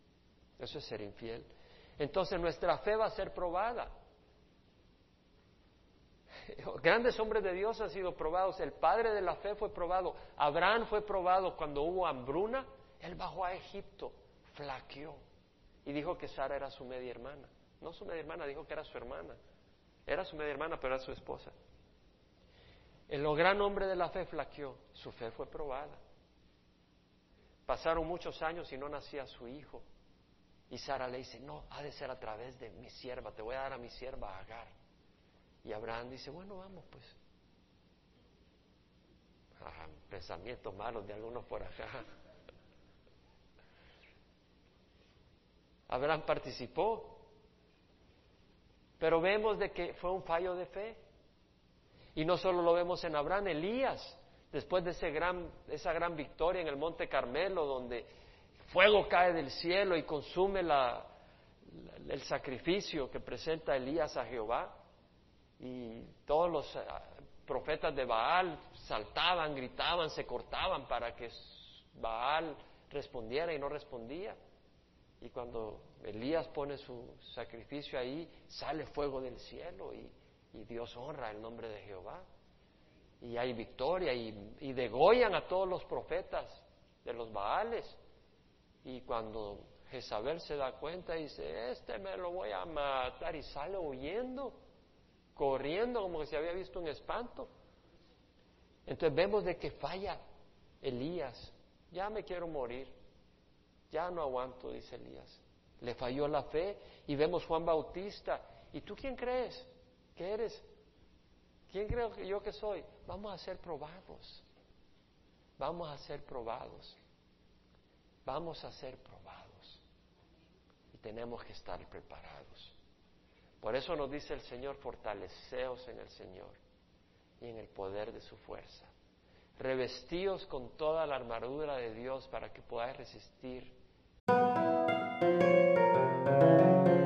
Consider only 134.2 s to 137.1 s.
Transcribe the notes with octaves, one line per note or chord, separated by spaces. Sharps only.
B3
E4
F5
F3
C#5
A#4
C3
C#3
E3
F#3
F3